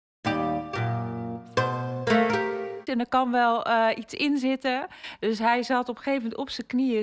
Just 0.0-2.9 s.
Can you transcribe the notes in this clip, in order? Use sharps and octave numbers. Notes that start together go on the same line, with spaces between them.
D#2 G3 G4
F#2 A#2 G4
B2 C5
A3 A#3
G4 A#4